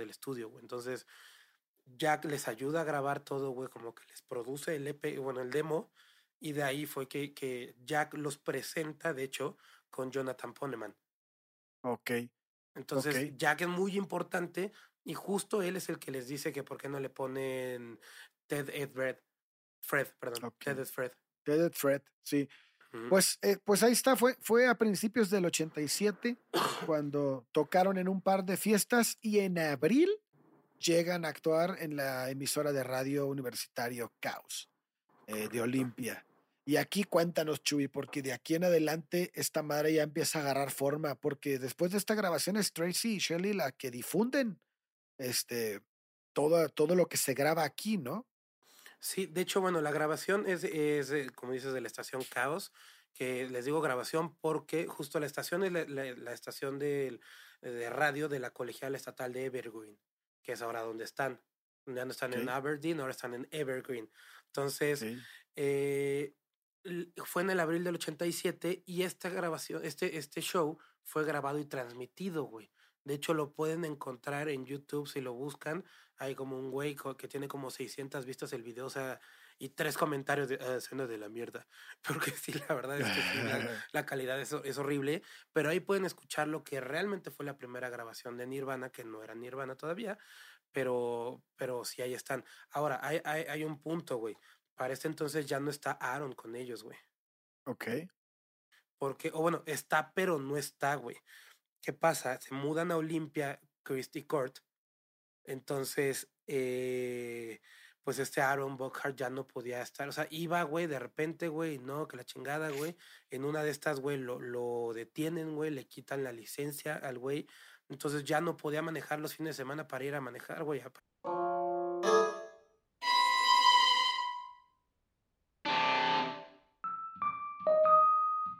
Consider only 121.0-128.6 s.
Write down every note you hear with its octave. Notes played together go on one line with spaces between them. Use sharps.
F3 C#5
G3 A3 G#4
B5 C6
C3 D4
E6
D6
D#5
D#6